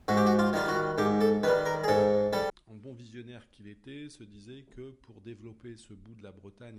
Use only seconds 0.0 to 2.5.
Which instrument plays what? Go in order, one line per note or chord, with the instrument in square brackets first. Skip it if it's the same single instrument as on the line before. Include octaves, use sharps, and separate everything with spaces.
[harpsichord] G#2 F#4
G4
F#4
F4
D#3 G3 F4
F#4
G#2 G4
A4
D#3 B4
G3
A#4
G#4
G#2 A4
G3 A4